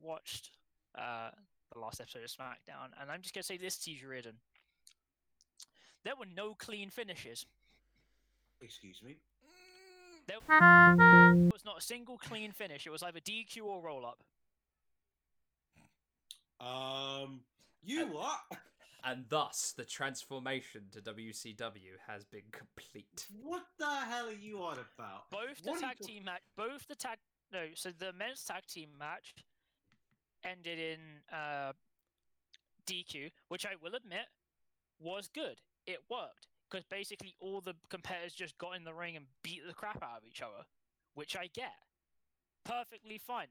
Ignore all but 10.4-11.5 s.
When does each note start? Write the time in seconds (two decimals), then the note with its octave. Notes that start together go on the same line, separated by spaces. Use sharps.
10.51 D#4
10.61 F3 F4
10.87 F3
11.00 A#4
11.13 F3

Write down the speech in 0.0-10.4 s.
watched uh, the last episode of SmackDown, and I'm just gonna say this to you, Reardon. There were no clean finishes. Excuse me. There